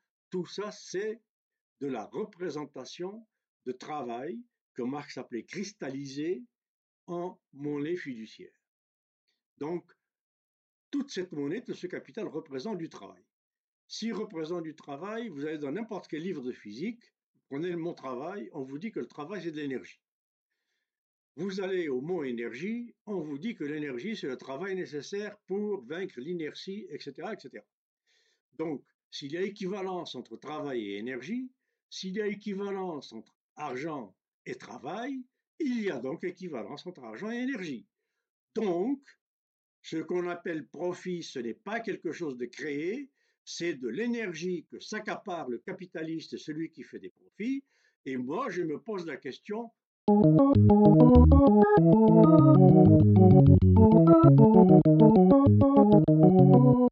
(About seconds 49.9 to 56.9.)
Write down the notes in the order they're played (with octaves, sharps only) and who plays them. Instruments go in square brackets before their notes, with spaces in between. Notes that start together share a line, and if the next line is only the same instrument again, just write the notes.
[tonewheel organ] G#3
D#3
C#4
G#2
G#3
D#3
B3
D#2
C#4
G#3
G#4
E3
A3
E3
D#4
C#3
F#3
D#3
G#2
G#2
F#3
C#3
F#2
F#2
A3
E3
E4
C#3
A3
F#3
D#3
D#3
A3
F#3
C#4
G#2
C#4
G#3
D#3
D#3
F#3
C#3
B3